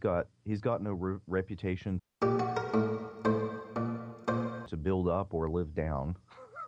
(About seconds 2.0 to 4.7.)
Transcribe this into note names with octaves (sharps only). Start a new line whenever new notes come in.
A#2 G4
F#4
A#4
A2
A2 C5
A#2
A#2 C5